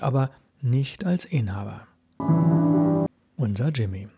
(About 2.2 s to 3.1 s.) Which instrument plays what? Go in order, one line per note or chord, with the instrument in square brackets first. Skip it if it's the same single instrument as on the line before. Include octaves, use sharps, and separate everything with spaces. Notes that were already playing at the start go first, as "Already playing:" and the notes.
Already playing: [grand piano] A1 G2 G3 B5
E3
G2
G3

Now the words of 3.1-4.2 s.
Unser Jimmy.